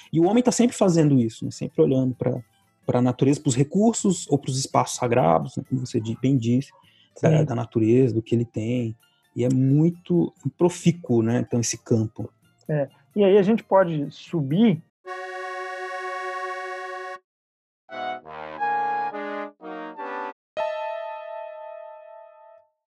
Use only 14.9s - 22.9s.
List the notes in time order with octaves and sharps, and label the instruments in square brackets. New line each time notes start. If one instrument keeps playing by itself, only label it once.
[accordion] F#4 C#5
[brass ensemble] G#2 B2 E5 F#5
D#2
A2 D3 A#3 A#4 G#5
G#3 D4 G#4
F#3 A#3 D#4
B3 C#4 D4 G4 B4 A5
[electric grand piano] D#5 E5 A5